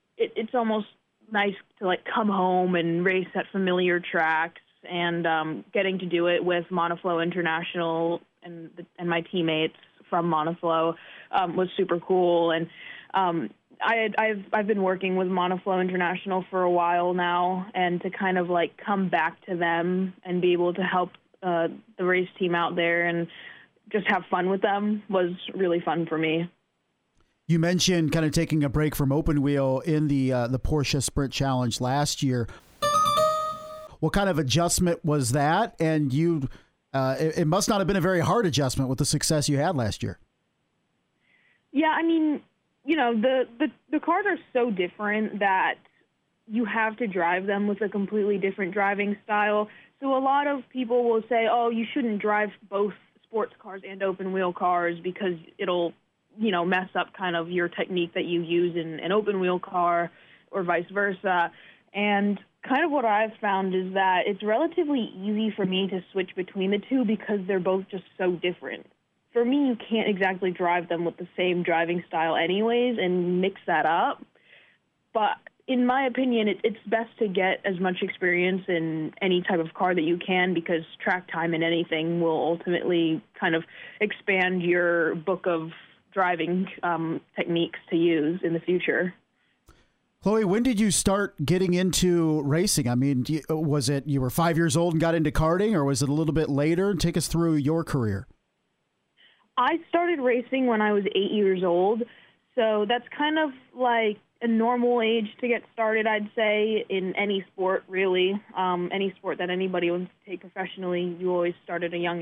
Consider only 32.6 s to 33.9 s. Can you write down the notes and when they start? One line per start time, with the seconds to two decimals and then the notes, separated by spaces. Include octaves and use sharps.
32.83 D5
32.94 D#6
33.06 D6
33.17 D#5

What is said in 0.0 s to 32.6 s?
it, it's almost nice to like come home and race at familiar tracks and um, getting to do it with Monoflow International and the, and my teammates from Monoflow um, was super cool. And um, I had, I've I've been working with Monoflow International for a while now, and to kind of like come back to them and be able to help uh, the race team out there and just have fun with them was really fun for me. You mentioned kind of taking a break from open wheel in the uh, the Porsche Sprint Challenge last year.